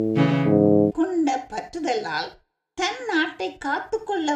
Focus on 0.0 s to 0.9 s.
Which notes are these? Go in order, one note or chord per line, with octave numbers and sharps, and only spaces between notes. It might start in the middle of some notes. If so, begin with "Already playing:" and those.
Already playing: A2
C#3 E3
G#2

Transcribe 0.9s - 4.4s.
கொண்ட பற்றுதலால் தன் நாட்டை காத்துக்கொள்ள